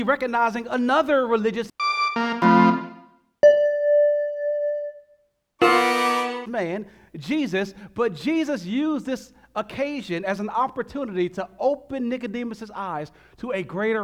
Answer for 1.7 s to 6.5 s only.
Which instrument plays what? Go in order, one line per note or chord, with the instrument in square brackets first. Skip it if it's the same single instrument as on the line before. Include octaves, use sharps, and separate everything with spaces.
[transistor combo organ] D6
A#3
[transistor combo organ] F3 [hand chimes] A3 C4 B5
[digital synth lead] D5
[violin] B3 F#5 [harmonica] D#4 D6 [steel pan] F4 [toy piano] A#4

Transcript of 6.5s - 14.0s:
man, Jesus, but Jesus used this occasion as an opportunity to open Nicodemus' eyes to a greater